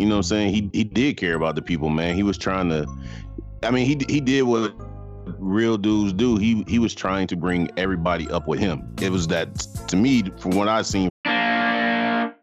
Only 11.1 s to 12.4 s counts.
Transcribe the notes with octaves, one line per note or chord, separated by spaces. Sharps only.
A#3 D4